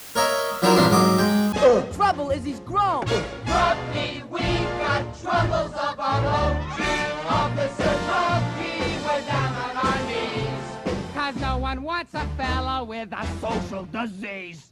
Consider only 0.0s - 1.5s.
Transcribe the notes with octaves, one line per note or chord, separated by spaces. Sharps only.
A#4 C#5 D#5 E5
F3 F#3 D4 E4 A#4 C5
A#1 G2 C3 E3 D4 C6
G#2 F#3 D6 D#6
G#3 G5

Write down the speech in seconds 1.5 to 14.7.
Uh. The trouble is he's grown. Grumpy, we've got troubles of our own. Officer Grumpy, we're down on our knees. Cause no one wants a fella with a social disease.